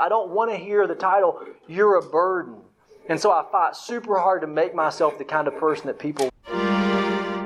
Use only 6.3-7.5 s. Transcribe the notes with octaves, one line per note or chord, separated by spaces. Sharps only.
G3 G#3 F4 G4 A#4 D5